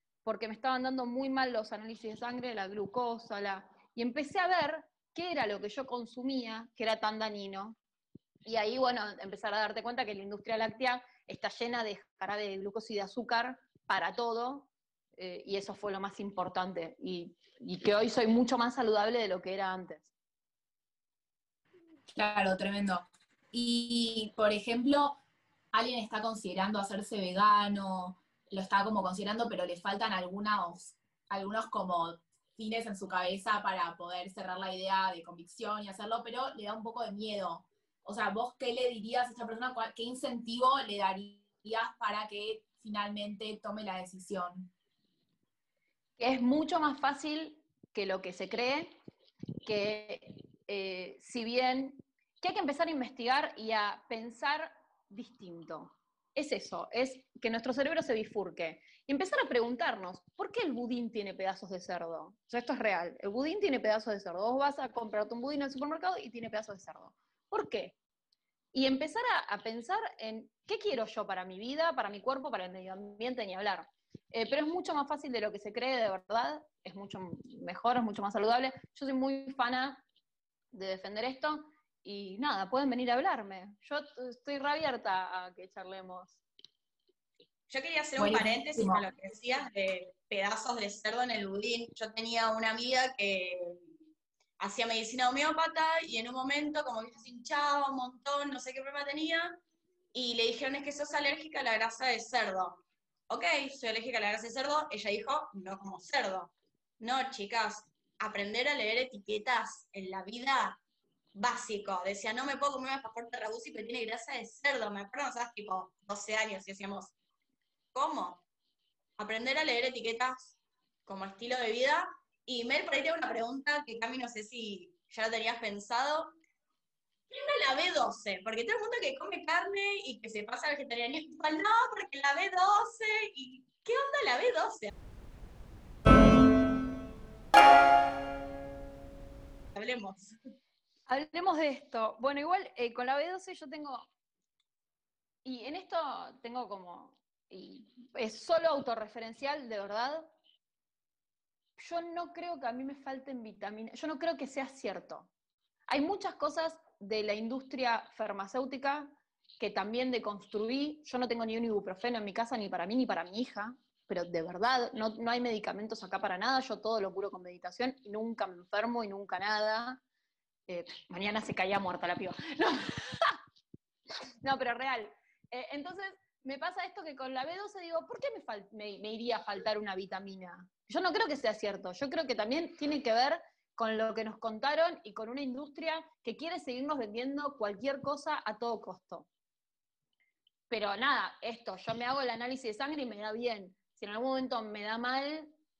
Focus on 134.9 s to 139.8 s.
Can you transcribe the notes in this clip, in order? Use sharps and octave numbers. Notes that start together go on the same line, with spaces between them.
F#1 A#2 A3 C4
C#3 F5 G5 G#5